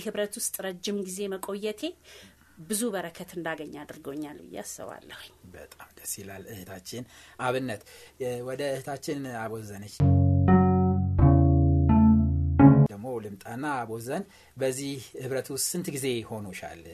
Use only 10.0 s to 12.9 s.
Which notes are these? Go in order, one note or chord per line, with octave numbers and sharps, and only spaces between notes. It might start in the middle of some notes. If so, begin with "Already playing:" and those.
Already playing: F#2 C#3
F#3
E2 C#3
A3
D2 C#3 C#4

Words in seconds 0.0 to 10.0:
ህብረት ውስጥ ረጅም ጊዜ መቆየቴ ብዙ በረከት እንዳገኝ አድርጎኛል ብዬ አስባለሁኝ። በጣም ደስ ይላል። እህታችን አብነት ወደ እህታችን አቦዘነች